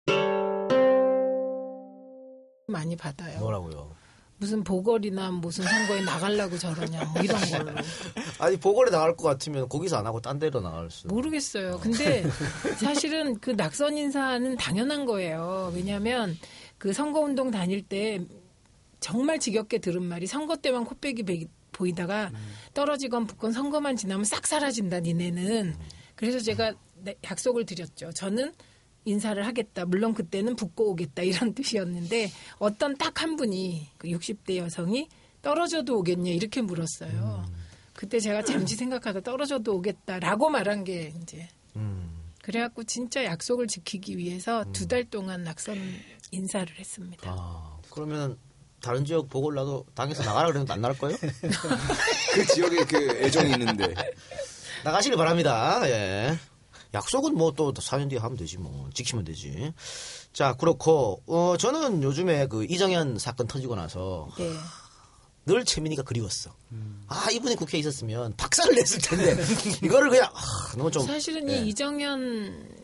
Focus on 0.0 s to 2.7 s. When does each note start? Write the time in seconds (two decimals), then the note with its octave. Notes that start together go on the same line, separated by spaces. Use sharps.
0.08 G3 A4 C#5
0.70 C4